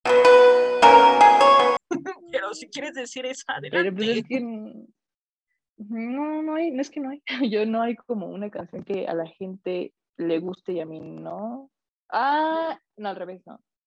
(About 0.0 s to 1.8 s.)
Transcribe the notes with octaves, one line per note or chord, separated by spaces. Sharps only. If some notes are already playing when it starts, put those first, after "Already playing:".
B2 F#3 B3
B4
B2 A#3 C#4 A#4
G#4
C#5
B3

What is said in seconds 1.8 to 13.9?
Pero si quieres decir Pero pues adelante. es que no, no hay, no es que no hay. Yo no hay como una canción que a la gente le guste y a mí no. Ah, no, al revés, no.